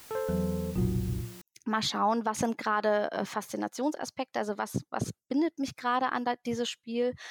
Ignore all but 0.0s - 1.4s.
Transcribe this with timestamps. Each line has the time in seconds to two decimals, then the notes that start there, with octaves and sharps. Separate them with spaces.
0.11 A4 C5
0.28 E2 F#3
0.76 F1 B1 A#2 F#3 F4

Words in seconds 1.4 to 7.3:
mal schauen, was sind gerade äh, Faszinationsaspekte, also was, was bindet mich gerade an da, dieses Spiel,